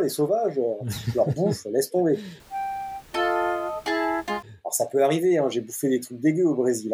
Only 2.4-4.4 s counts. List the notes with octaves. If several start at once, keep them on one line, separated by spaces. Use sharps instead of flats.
G5
F4 A4 D#5
E4 G#4 A5
G#3 F4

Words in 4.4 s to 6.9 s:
Alors ça peut arriver, hein, j'ai bouffé des trucs dégueux au Brésil.